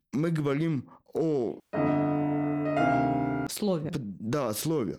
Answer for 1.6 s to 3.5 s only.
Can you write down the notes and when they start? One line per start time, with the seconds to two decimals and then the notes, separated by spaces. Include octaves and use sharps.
1.73 G1 F2 D3 D#5
2.65 D#5
2.77 D2 C3 D#3 F5